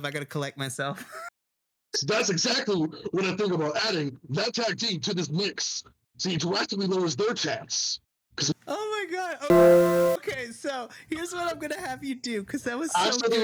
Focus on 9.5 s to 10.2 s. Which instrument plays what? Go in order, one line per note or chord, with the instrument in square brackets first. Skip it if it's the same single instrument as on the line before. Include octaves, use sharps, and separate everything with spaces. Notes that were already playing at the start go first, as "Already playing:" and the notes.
Already playing: [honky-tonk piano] F3 C5 E5